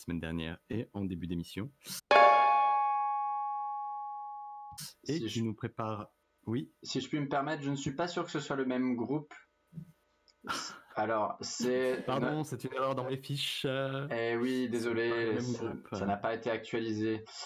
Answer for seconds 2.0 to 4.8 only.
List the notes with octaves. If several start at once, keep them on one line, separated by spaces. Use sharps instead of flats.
D5 F5 G#5 C#6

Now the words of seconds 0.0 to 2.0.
semaine dernière et en début d'émission